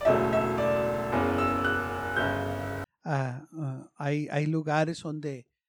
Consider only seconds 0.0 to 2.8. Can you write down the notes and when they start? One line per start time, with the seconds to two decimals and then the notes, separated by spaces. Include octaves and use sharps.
0.01 D5
0.05 E1 D2 C#3 F#3 A3 E5
0.33 E5
0.58 D5
1.12 F#1 E2 C#3
1.38 E6
1.65 F#6
2.16 G1 C#3 G6